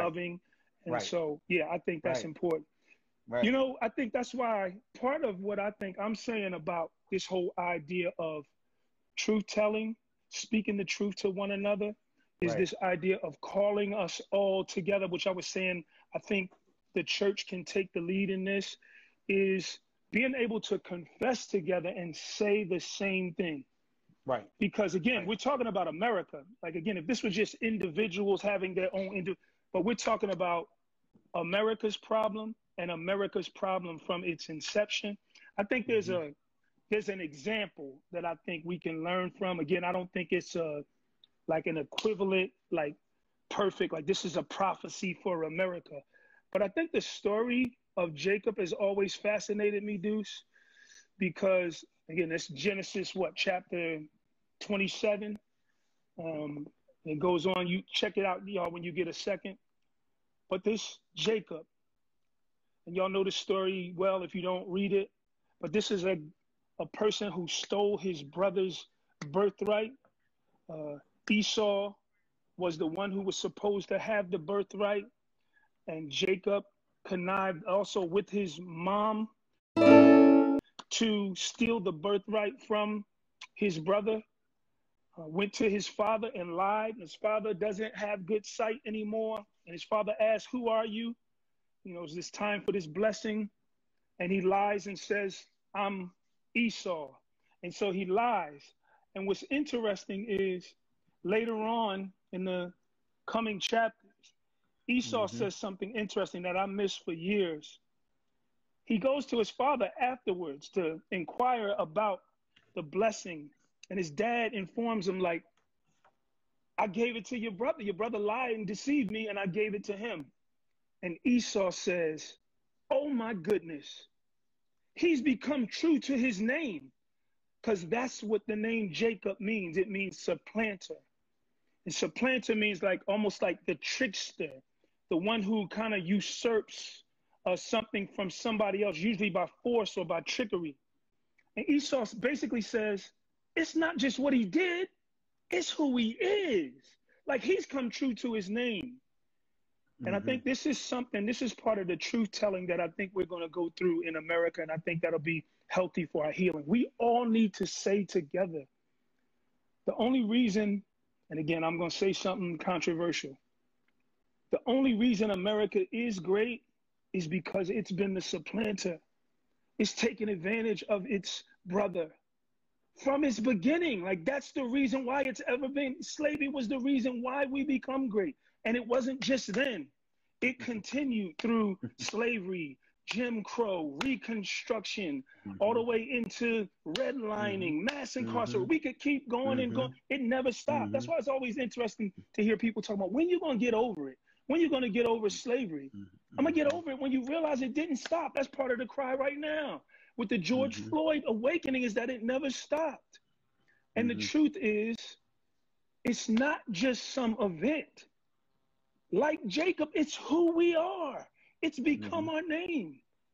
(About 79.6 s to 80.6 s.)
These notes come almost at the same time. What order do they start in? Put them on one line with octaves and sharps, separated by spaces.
E4 D5 C#4 A4